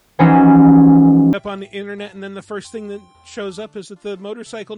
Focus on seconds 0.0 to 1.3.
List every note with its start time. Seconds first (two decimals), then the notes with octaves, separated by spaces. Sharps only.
0.19 E3 F3 G#3 C#4 D#4 F#4